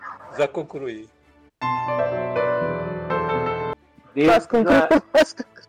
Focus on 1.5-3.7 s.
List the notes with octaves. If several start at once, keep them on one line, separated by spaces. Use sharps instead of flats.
B2 A5 C6
B2 D5
C5 E5
F#3
F#3 B4 D5
E2
F#3
E2 A4 C5
A4
B2
A4